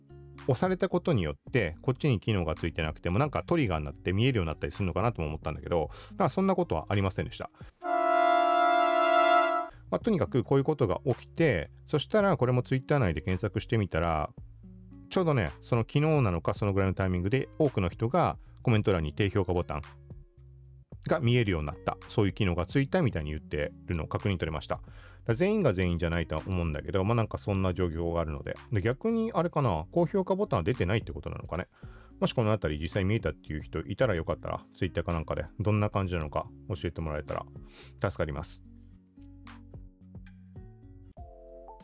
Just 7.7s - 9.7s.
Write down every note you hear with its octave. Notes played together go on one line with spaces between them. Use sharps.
D4 E4 F4 E5 F5